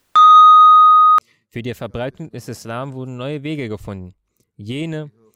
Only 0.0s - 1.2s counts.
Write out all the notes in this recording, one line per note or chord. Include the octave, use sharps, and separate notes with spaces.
D#6